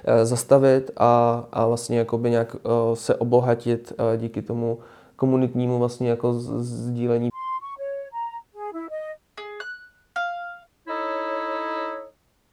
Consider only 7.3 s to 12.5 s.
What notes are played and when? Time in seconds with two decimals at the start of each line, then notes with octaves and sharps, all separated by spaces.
7.32 C6
7.61 C#6
7.78 C#5
8.12 A#5
8.53 G#4
8.73 E4
8.90 D#5
9.38 G#4
9.60 F#6
10.16 F5
10.88 D#4 E4 A4 C#5